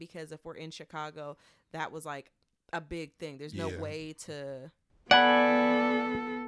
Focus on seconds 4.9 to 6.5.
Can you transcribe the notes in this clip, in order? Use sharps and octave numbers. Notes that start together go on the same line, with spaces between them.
B3 A4 D5 F#5 G#5 B5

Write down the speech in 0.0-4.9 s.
because if we're in Chicago, that was like a big thing. There's no Yeah. way to